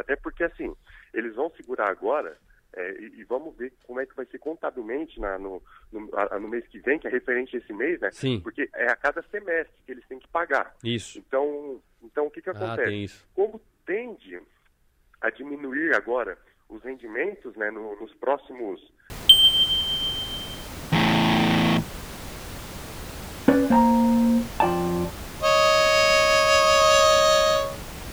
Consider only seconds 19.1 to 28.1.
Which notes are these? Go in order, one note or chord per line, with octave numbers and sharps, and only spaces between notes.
G7
E2 A2
C#4 B4 D5
A#3 C5 A5 A#5
F2 F4 D5 G5 A5
C#5 D#5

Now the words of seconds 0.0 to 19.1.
Até porque, assim, eles vão segurar agora é, e, e, vamos ver como é que vai ser contabilmente na, no, no, a, no, mês que vem, que é referente a esse mês, né? Sim. Porque é a cada semestre que eles têm que pagar. Isso. Então, então o que, que acontece? Ah, tem isso. Como tende a diminuir agora os rendimentos né, no, nos, próximos,